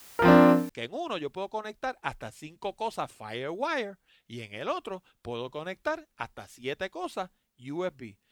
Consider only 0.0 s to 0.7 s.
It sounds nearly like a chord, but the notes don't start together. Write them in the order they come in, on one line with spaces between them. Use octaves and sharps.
A#4 F3 C4 D4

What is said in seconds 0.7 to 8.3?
Que en uno yo puedo conectar hasta cinco cosas Firewire y en el otro puedo conectar hasta siete cosas USB.